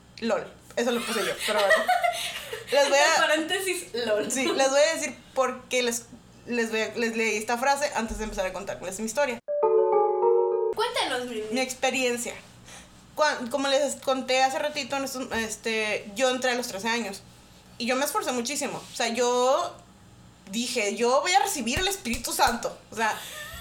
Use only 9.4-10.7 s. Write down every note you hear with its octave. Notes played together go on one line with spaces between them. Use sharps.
D5
F#4 A4 A5
C#5
G#4 A4 G#5
F#4
F#4 A#4 A#5
C#5
A4